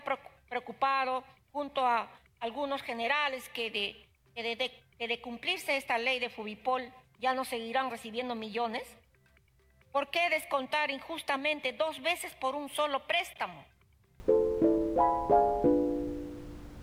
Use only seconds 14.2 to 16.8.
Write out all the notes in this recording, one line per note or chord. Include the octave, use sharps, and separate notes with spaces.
F4 A4 C5
E4 A4 D5
C5 F5 G#5 B5
G#4 D5 F5 G#5
D4 F4 B4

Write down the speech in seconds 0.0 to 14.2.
preocupado junto a algunos generales que de, cumplirse esta ley de Fubipol ya no seguirán recibiendo millones? ¿Por qué descontar injustamente dos veces por un solo préstamo?